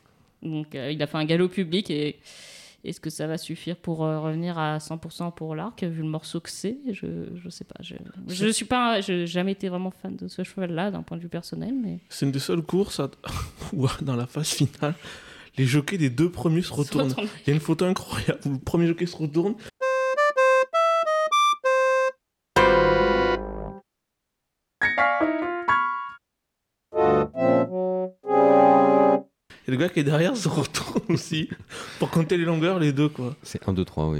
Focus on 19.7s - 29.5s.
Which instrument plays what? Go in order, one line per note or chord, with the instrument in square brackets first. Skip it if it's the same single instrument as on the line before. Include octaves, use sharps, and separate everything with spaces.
[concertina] C5
D5
C5
E5
D#5
D6
C5
[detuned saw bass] G#1 [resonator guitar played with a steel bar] G3 C5 [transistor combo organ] F4 F#4 B4
[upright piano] G#6 A#6 C#7
D5 F5 G#5 C#6 F6 B6
D#4 E4
F4
B5 C#6 F6 G#6
[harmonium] D2 G2 F4 F#4 A4 D#5
A#2 C#3 F3 C4 E5
F#3
C#3 G3 C4 G#4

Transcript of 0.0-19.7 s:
Donc euh, il a fait un galop public et est-ce que ça va suffire pour euh, revenir à 100% pour l'arc vu le morceau que c'est? Je je sais pas. Je je suis pas, je n'ai jamais été vraiment fan de ce cheval-là d'un point de vue personnel, mais C'est une des seules courses à- où, dans la phase finale, les jockeys des deux premiers se retournent. retourne. Il y a une photo incroyable où le premier jockey se retourne